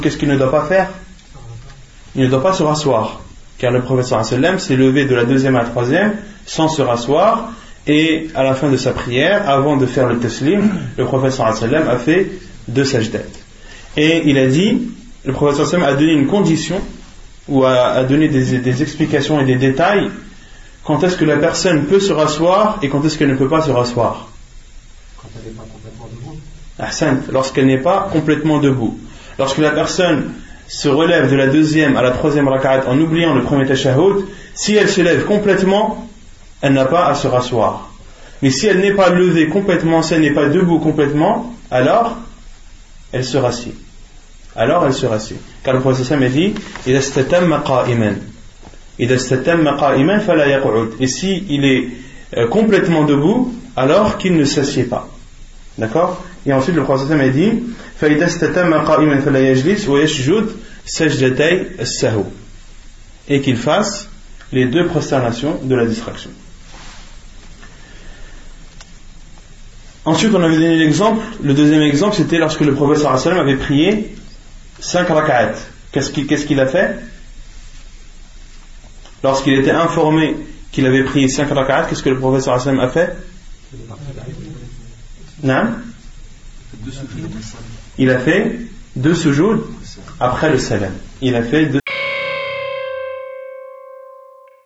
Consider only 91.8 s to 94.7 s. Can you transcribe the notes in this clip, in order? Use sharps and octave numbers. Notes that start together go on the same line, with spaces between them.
C5 C#5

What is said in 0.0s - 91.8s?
qu'est-ce qu'il ne doit pas faire Il ne doit pas se rasseoir. Car le professeur sallam s'est levé de la deuxième à la troisième sans se rasseoir. Et à la fin de sa prière, avant de faire le taslim, le professeur sallam a fait deux sajdat. Et il a dit le professeur a donné une condition ou a, donné des, explications et des détails quand est-ce que la personne peut se rasseoir et quand est-ce qu'elle ne peut pas se rasseoir. Quand elle n'est pas complètement debout. lorsqu'elle n'est pas complètement debout. Lorsque la personne se relève de la deuxième à la troisième rak'at en oubliant le premier tashahhud, si elle se lève complètement, elle n'a pas à se rasseoir. Mais si elle n'est pas levée complètement, si elle n'est pas debout complètement, alors elle se rassied. Alors elle se rassied. Car le prophète a dit Et si il est euh, complètement debout, alors qu'il ne s'assied pas. D'accord? Et ensuite le prophète a dit et qu'il fasse les deux prosternations de la distraction. Ensuite, on avait donné l'exemple, le deuxième exemple, c'était lorsque le sallam avait prié 5 rak'at. Qu'est-ce qu'il a fait? Lorsqu'il était informé qu'il avait prié 5 rak'at, qu'est-ce que le professeur sallam a fait? Non Il a fait deux sujoud après le salam. Il a fait deux